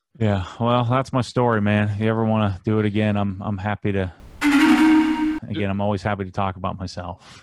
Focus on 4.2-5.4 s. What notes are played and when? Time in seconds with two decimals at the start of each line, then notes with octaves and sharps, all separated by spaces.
4.42 D4
4.51 C#4
4.60 D#4
4.68 B3
4.77 D#4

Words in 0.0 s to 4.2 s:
Yeah, well, that's my story, man. If you ever want to do it again, I'm I'm happy to.